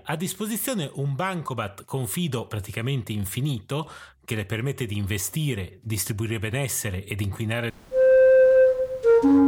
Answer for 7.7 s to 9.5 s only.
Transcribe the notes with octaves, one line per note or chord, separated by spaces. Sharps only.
C5
A#4
C#4